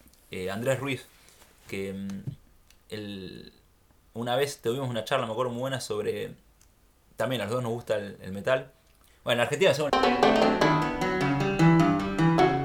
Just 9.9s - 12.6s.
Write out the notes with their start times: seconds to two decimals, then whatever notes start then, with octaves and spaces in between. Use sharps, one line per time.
9.93 C4
10.03 B2 B3 C#4
10.23 A3 C4 D4
10.36 D#4
10.42 F#3 C4 D4
10.61 D#3 D4 E4
10.82 B3
11.01 F#3
11.21 C#3
11.40 G3
11.59 E3
11.79 G2
11.99 G3
12.18 E3
12.38 C#3 E4 F#4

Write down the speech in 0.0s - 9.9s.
eh, Andrés Ruiz, que mm, el- una vez tuvimos una charla, me acuerdo muy buena, sobre... También a los dos nos gusta el, el metal. Bueno, en Argentina decimos